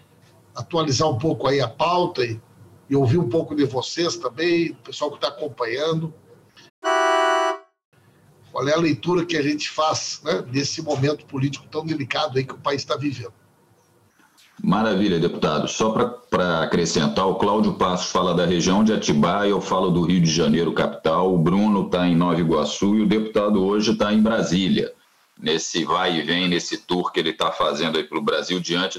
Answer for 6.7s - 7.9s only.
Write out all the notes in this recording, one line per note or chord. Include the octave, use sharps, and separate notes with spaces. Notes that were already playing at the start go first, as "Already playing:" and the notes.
E4 F#4 G4 F#6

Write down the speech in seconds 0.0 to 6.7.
atualizar um pouco aí a pauta e e ouvir um pouco de vocês também, o pessoal que está acompanhando.